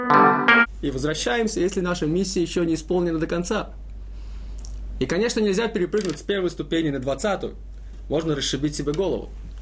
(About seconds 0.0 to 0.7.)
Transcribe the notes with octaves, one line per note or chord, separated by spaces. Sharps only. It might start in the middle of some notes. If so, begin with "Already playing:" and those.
Already playing: B3
D3 G3
A#3 A#4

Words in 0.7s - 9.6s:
и возвращаемся, если наша миссия еще не исполнена до конца. И, конечно, нельзя перепрыгнуть с первой ступени на двадцатую. Можно расшибить себе голову.